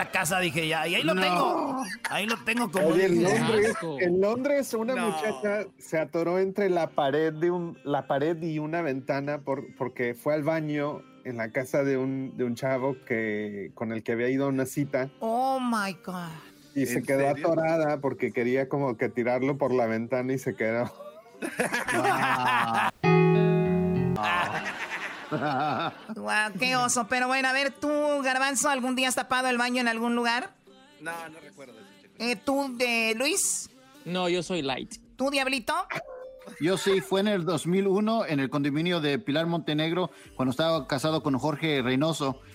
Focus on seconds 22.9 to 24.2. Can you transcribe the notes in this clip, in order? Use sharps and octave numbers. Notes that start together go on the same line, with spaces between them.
E3 F#4 G#4
G#3
F2
C3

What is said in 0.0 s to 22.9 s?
la casa. Dije, ya, y ahí lo No. tengo. Ahí lo tengo como... Oye, en un- Londres, en Londres una No. muchacha se atoró entre la pared de un, la pared y una ventana por, porque fue al baño en la casa de un, de un chavo que con el que había ido a una cita Oh my God. Y se ¿En quedó serio? atorada porque quería como que tirarlo por la ventana y se quedó.